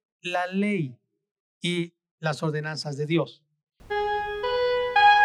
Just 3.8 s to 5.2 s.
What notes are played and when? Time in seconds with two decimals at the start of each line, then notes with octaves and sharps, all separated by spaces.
3.91 G#4
4.43 B4
4.96 G#5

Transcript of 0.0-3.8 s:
la ley y las ordenanzas de Dios.